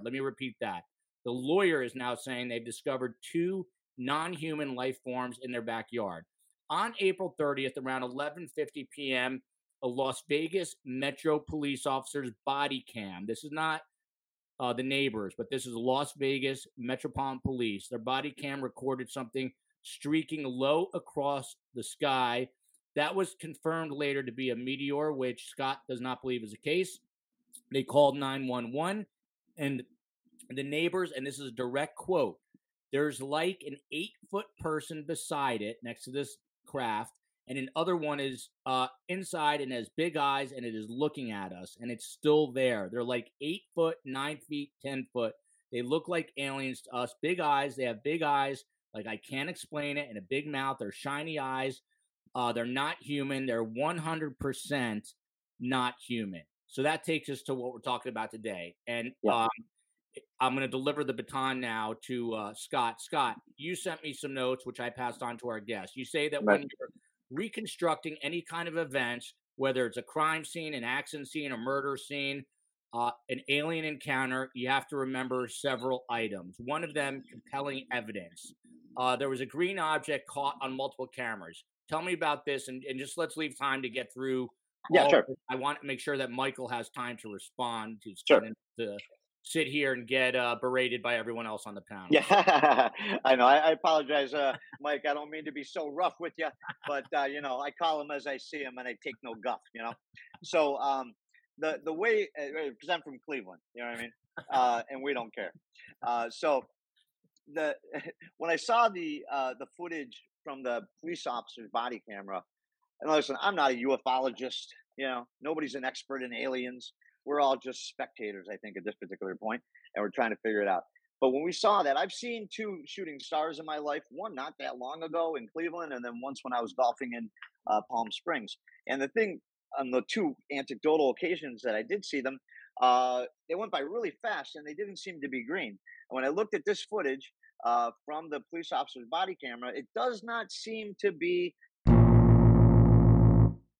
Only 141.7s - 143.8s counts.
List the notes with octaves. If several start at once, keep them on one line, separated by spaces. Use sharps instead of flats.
A1 A#2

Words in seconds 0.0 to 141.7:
Let me repeat that. The lawyer is now saying they've discovered two non human life forms in their backyard. On April 30th, around 11:50 p.m., a Las Vegas Metro police officer's body cam. This is not uh, the neighbors, but this is Las Vegas Metropolitan Police. Their body cam recorded something streaking low across the sky. That was confirmed later to be a meteor, which Scott does not believe is the case. They called 911, and the neighbors, and this is a direct quote there's like an eight foot person beside it next to this craft and another one is uh, inside and has big eyes and it is looking at us and it's still there. They're like eight foot, nine feet, ten foot. They look like aliens to us. Big eyes. They have big eyes. Like I can't explain it. And a big mouth. They're shiny eyes. Uh, they're not human. They're 100% not human. So that takes us to what we're talking about today. And yeah. um, I'm going to deliver the baton now to uh, Scott. Scott, you sent me some notes, which I passed on to our guest. You say that right. when you're reconstructing any kind of events, whether it's a crime scene, an accident scene, a murder scene, uh, an alien encounter, you have to remember several items. One of them, compelling evidence. Uh, there was a green object caught on multiple cameras. Tell me about this, and, and just let's leave time to get through. Yeah, sure. I want to make sure that Michael has time to respond to sure. to sit here and get uh, berated by everyone else on the panel. Yeah, I know. I, I apologize, uh, Mike. I don't mean to be so rough with you, but uh, you know, I call them as I see them, and I take no guff. You know, so um, the the way because uh, I'm from Cleveland, you know what I mean, uh, and we don't care. Uh, so the when I saw the the footage from the police officer's body camera, and listen, I'm not a ufologist. You know, nobody's an expert in aliens we're all just spectators, I think, at this particular point, and we're trying to figure it out. But when we saw that, I've seen two shooting stars in my life. One not that long ago in Cleveland, and then once when I was golfing in uh, Palm Springs. And the thing on the two anecdotal occasions that I did see them, uh, they went by really fast, and they didn't seem to be green. And when I looked at this footage uh, from the police officer's body camera, it does not seem to be